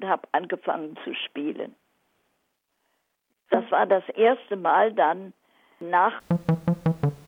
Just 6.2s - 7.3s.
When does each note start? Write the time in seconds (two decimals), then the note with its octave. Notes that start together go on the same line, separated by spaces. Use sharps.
6.31 F3
6.49 E3
6.68 F3
6.86 E3
7.03 D3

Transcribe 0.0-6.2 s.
habe angefangen zu spielen. Das war das erste Mal dann nach